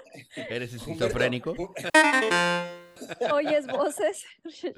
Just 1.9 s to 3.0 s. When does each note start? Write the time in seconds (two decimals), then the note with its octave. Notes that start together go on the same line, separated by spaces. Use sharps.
1.95 D#4
2.04 D4
2.13 C4
2.22 A3
2.31 F3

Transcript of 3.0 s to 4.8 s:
¿Oyes voces?